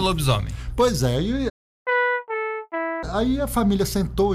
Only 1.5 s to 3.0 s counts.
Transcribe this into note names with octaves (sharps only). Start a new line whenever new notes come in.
B4
A4
E4